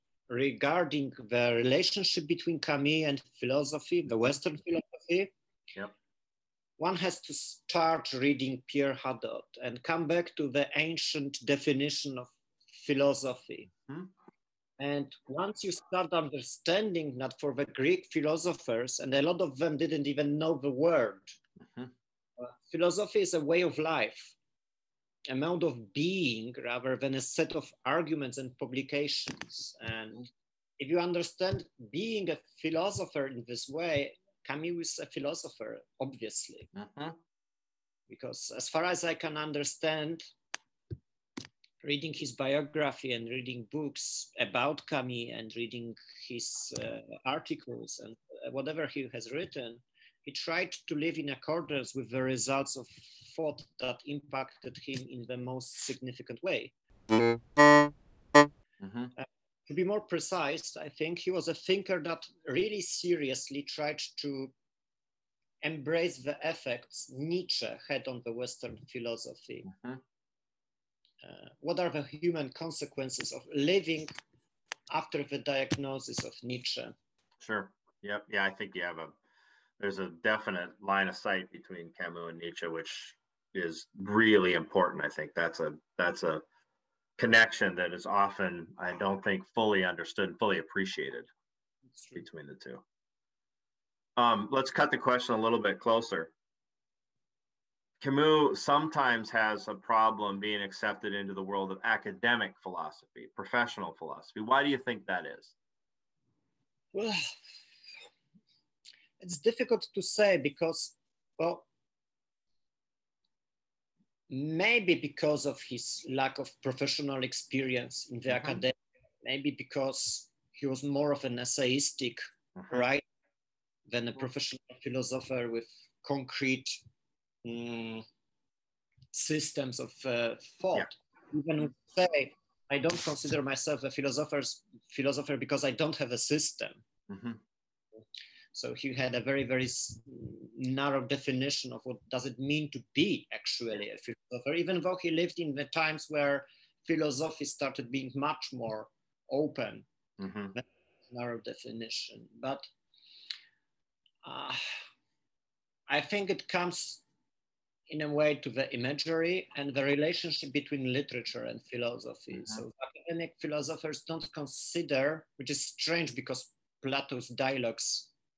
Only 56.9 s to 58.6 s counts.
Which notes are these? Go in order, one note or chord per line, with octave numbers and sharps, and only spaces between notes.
A2
A#2
D3
D3